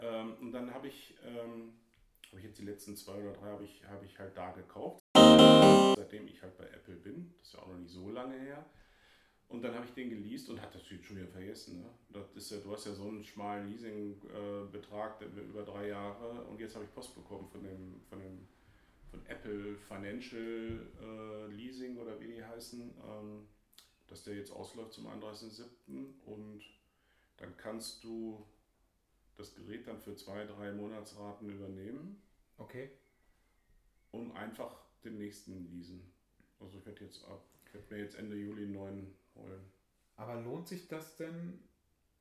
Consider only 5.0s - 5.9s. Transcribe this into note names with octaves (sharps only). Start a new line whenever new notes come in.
D#2 C4 D#4
D#2 C4
G3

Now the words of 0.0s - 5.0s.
Ähm, und dann habe ich, ähm, habe ich jetzt die letzten zwei oder drei habe ich, habe ich halt da gekauft,